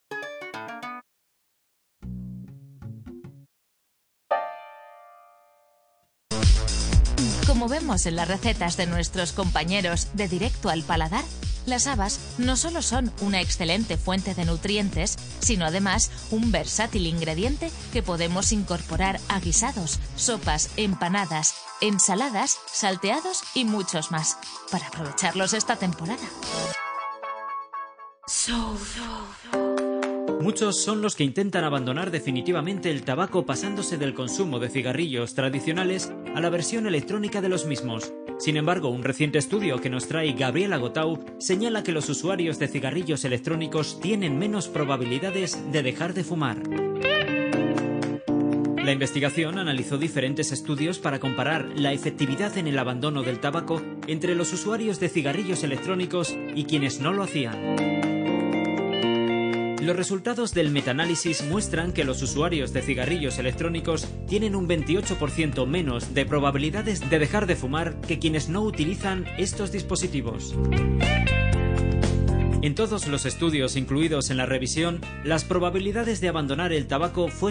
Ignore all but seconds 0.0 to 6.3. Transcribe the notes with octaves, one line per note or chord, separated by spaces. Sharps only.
G#4
D5
F#4
A2
A#3
B3
B1
C#3
A2 C#3
B3 F4
C#3
D5 D#5 F5 G5 A5 D#6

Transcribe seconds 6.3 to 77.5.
Como vemos en las recetas de nuestros compañeros de Directo al Paladar, las habas no solo son una excelente fuente de nutrientes, sino además un versátil ingrediente que podemos incorporar a guisados, sopas, empanadas, ensaladas, salteados y muchos más, para aprovecharlos esta temporada. Muchos son los que intentan abandonar definitivamente el tabaco pasándose del consumo de cigarrillos tradicionales a la versión electrónica de los mismos. Sin embargo, un reciente estudio que nos trae Gabriela Gotau señala que los usuarios de cigarrillos electrónicos tienen menos probabilidades de dejar de fumar. La investigación analizó diferentes estudios para comparar la efectividad en el abandono del tabaco entre los usuarios de cigarrillos electrónicos y quienes no lo hacían. Los resultados del metaanálisis muestran que los usuarios de cigarrillos electrónicos tienen un 28% menos de probabilidades de dejar de fumar que quienes no utilizan estos dispositivos. En todos los estudios incluidos en la revisión, las probabilidades de abandonar el tabaco fue